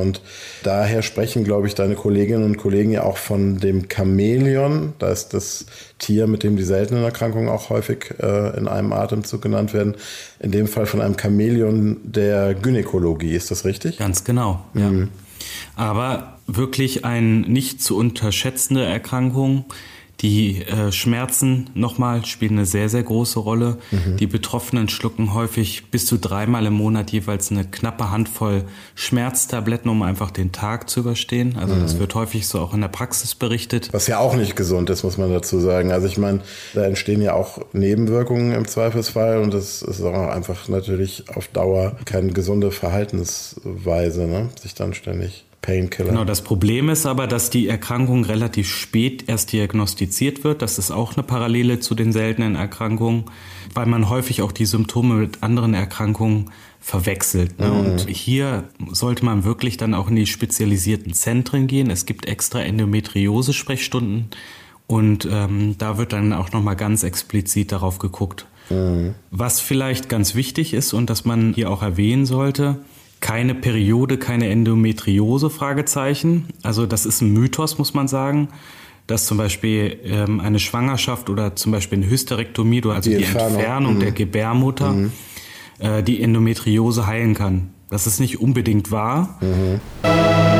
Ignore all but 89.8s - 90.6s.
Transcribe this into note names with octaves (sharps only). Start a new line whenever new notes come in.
G#2 E3 E5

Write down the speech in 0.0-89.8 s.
Und daher sprechen, glaube ich, deine Kolleginnen und Kollegen ja auch von dem Chamäleon. Da ist das Tier, mit dem die seltenen Erkrankungen auch häufig äh, in einem Atemzug genannt werden. In dem Fall von einem Chamäleon der Gynäkologie. Ist das richtig? Ganz genau. Mhm. Ja. Aber wirklich eine nicht zu unterschätzende Erkrankung die äh, Schmerzen nochmal spielen eine sehr, sehr große Rolle. Mhm. Die Betroffenen schlucken häufig bis zu dreimal im Monat jeweils eine knappe Handvoll Schmerztabletten, um einfach den Tag zu überstehen. Also mhm. das wird häufig so auch in der Praxis berichtet. Was ja auch nicht gesund ist, muss man dazu sagen. Also ich meine, da entstehen ja auch Nebenwirkungen im Zweifelsfall und das ist auch einfach natürlich auf Dauer keine gesunde Verhaltensweise, ne? sich dann ständig Painkiller. Genau, das Problem ist aber, dass die Erkrankung relativ spät erst diagnostiziert wird. Das ist auch eine Parallele zu den seltenen Erkrankungen, weil man häufig auch die Symptome mit anderen Erkrankungen verwechselt. Ne? Mhm. Und hier sollte man wirklich dann auch in die spezialisierten Zentren gehen. Es gibt extra Endometriose-Sprechstunden und ähm, da wird dann auch nochmal ganz explizit darauf geguckt. Mhm. Was vielleicht ganz wichtig ist und dass man hier auch erwähnen sollte, keine Periode, keine Endometriose, Fragezeichen. Also das ist ein Mythos, muss man sagen, dass zum Beispiel ähm, eine Schwangerschaft oder zum Beispiel eine Hysterektomie, also die, die Entfernung, Entfernung mhm. der Gebärmutter, mhm. äh, die Endometriose heilen kann. Das ist nicht unbedingt wahr, mhm.